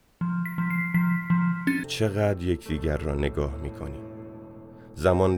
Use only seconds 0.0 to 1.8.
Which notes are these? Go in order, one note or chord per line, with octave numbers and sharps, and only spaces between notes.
F3
B6
F3
C7
F3 B6
F3
C#4 A6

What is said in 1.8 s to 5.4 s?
چقدر یکدیگر را نگاه می کنیم زمان